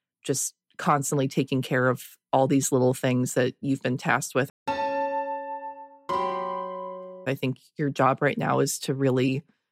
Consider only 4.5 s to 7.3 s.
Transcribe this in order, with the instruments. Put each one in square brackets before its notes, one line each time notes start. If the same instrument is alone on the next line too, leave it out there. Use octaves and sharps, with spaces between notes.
[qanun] C#4 [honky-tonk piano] A5
[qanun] F#3 G4 [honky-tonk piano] B5 C6